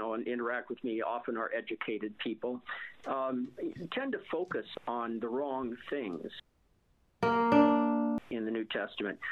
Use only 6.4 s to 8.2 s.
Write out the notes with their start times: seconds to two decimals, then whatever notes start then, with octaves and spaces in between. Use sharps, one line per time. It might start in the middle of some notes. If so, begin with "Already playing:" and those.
7.23 A#3
7.52 D4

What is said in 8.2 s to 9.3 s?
in the New Testament.